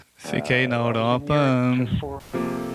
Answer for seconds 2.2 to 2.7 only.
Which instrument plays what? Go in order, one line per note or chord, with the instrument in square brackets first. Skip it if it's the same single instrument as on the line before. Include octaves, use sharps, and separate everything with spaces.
[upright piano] C3 F3 A#3 [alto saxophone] A4
[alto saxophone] G#4
A4